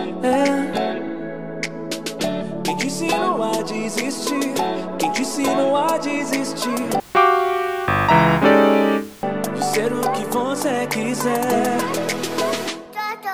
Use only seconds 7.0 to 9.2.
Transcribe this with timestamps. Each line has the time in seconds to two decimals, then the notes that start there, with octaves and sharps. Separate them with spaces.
7.15 F#4 G4 F5 G5 D6
7.88 G1
8.08 C#2 E3 E5 A#5
8.41 G#3 C#4 D#4 G4 A4 D5